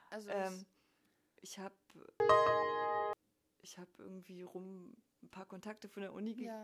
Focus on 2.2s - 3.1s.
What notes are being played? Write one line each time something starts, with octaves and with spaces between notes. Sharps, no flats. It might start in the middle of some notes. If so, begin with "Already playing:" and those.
Already playing: G#4 A#4
D#5 C6
D#5
G#5
G#5